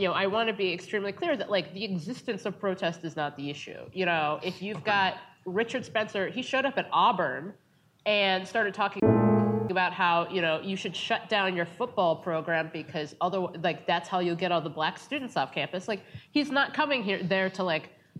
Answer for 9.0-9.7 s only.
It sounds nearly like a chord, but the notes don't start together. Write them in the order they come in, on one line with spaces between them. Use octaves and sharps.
A3 A#2 G#3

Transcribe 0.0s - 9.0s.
know, I want to be extremely clear that like the existence of protest is not the issue. You know, if you've got Richard Spencer, he showed up at Auburn and started talking